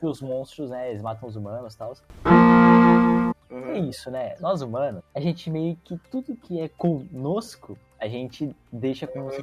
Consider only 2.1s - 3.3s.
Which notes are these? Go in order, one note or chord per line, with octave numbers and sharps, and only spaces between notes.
F3 A#3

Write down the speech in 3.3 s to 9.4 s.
É Uhum. isso, né? Nós humanos, a gente meio que tudo que é conosco, a gente deixa como se